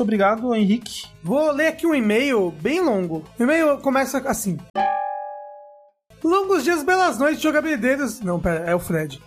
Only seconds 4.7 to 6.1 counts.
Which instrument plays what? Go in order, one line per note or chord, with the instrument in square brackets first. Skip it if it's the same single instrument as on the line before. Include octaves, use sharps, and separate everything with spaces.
[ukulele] D5 G5 G#5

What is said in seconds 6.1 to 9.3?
Longos dias, belas noites, jogabilideiros. Não, pera, é o Fred.